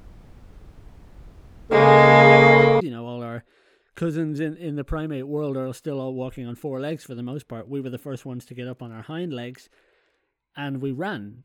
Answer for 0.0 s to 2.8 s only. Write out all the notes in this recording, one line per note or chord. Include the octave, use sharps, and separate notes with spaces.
C#3 G#3 A#3 A4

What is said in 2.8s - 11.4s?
You know, all our cousins in, in the primate world are still all walking on four legs for the most part. We were the first ones to get up on our hind legs and we ran.